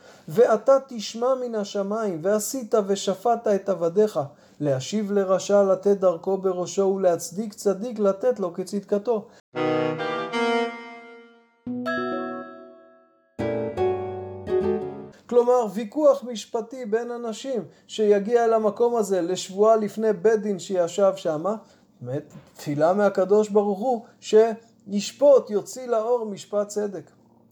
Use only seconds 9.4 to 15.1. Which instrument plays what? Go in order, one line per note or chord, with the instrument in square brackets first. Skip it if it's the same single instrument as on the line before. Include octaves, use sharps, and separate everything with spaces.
[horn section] B2 D#3
E3 A#3 G4
A#3 B3
[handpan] B3
[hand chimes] E5 E6 G#6
[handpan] F#4
E4 C#5
[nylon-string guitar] A#2 A3 C#4 E4 G4 G#4
G2 F#4 C#5 G#5
D4 F#4 G#4 D#5
G#3 F#4 G4 A4
C#3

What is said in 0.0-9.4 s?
ואתה תשמע מן השמיים, ועשית ושפטת את עבדיך, להשיב לרשע לתת דרכו בראשו ולהצדיק צדיק לתת לו כצדקתו.